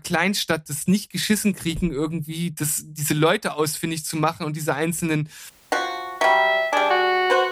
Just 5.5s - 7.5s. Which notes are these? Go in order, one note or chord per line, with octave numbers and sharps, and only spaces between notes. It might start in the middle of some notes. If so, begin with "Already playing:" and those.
F3 F#4
F#3 G3 E5
G3 D4 G#4
F#4
B4 C5 F#5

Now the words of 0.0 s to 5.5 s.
Kleinstadt das nicht geschissen kriegen, irgendwie das, diese Leute ausfindig zu machen und diese einzelnen